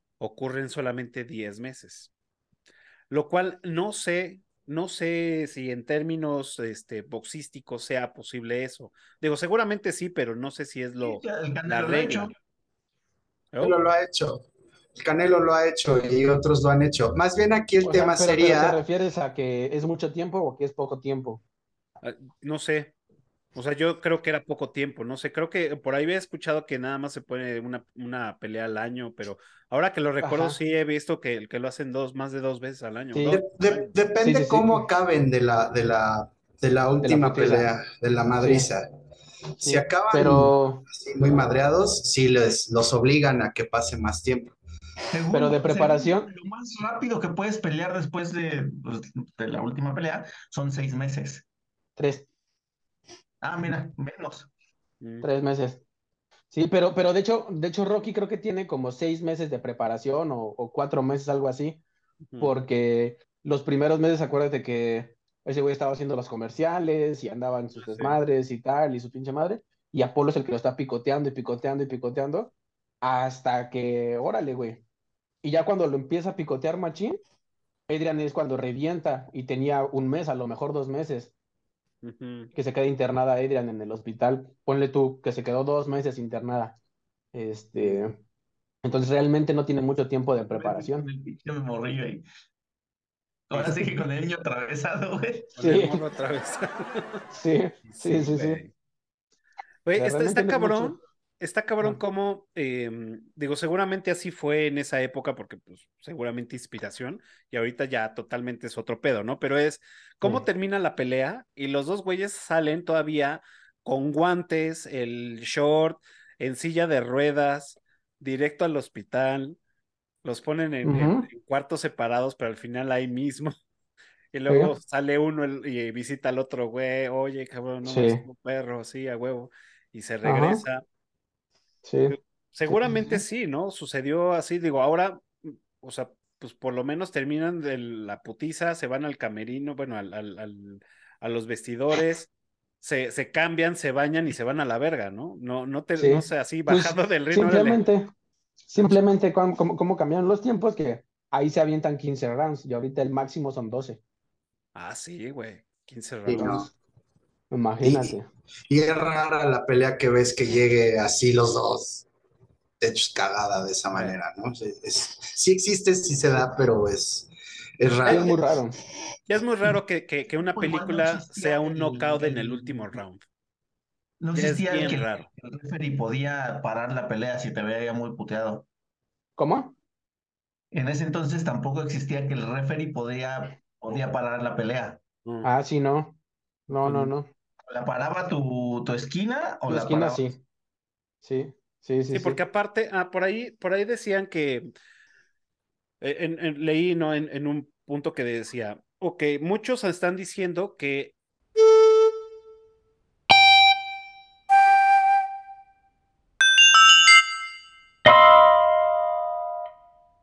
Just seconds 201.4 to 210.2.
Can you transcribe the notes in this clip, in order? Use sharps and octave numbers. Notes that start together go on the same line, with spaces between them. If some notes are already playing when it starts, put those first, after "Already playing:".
A4
G5
G5
G6
F7
E6
F#7
C7
D#5 F5 B5 C6 E6